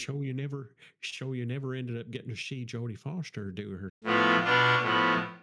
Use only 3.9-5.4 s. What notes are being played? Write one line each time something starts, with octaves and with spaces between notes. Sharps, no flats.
A2 F3 B3 F4
B2 B3 D4 F4
A2 F3 B3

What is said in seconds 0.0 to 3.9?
Show you never, show you never ended up getting to see Jodie Foster do her